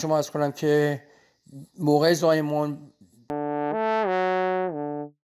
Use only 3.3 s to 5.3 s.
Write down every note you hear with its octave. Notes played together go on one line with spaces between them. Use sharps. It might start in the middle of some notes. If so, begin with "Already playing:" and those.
Already playing: D3
A3
F#3
D3